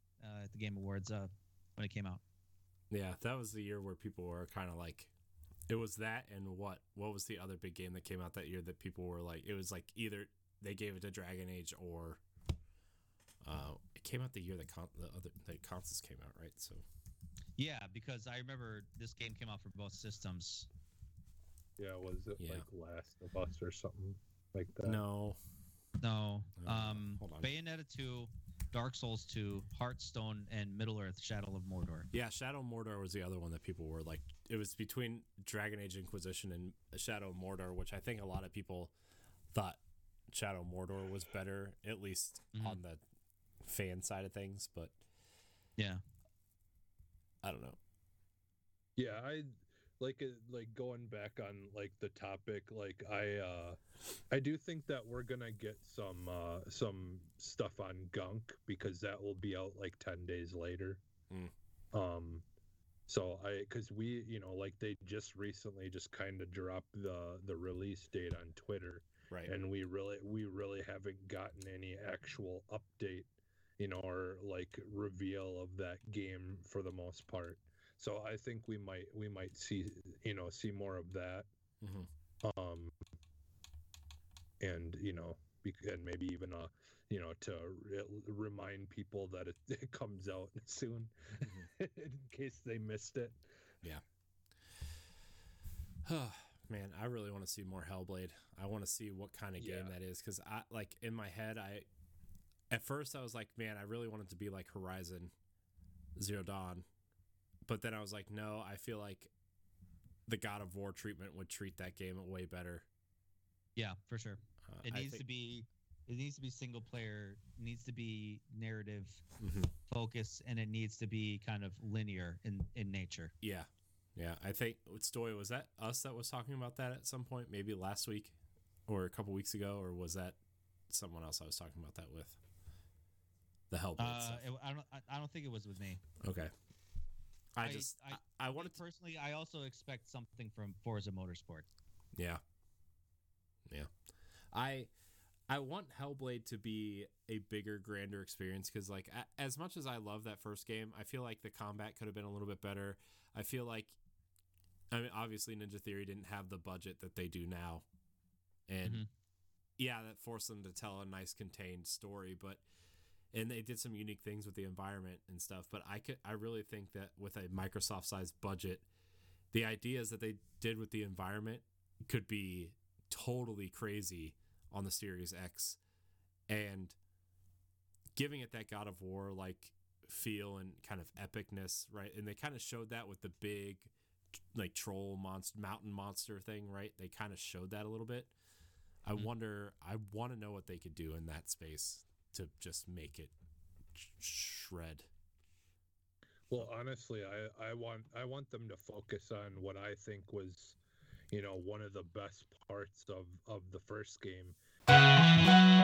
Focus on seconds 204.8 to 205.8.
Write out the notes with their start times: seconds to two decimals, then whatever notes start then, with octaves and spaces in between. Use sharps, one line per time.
204.88 C#3 E4 B4 F#5
205.17 E3
205.37 E3
205.45 F#3 E4 B4 F#5